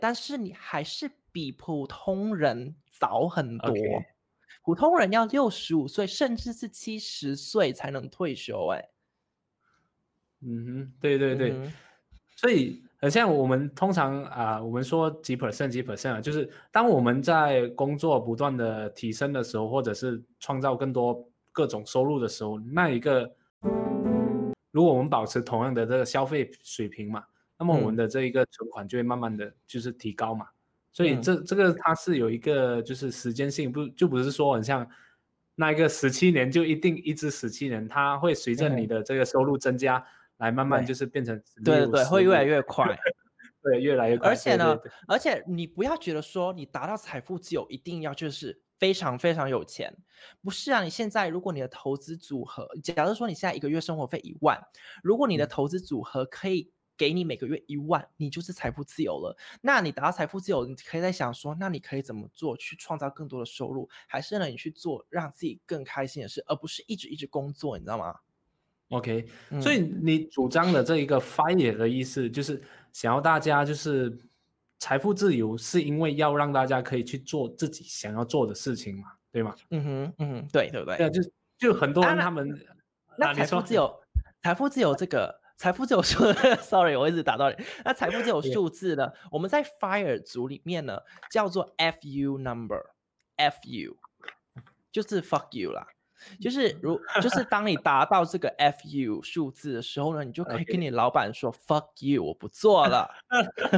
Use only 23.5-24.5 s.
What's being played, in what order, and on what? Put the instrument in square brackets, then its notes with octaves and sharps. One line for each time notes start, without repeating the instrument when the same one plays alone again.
[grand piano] B2 [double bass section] G3 A3
[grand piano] G#3 C4
[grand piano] B2 [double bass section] A3 B3
[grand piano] G#3 C4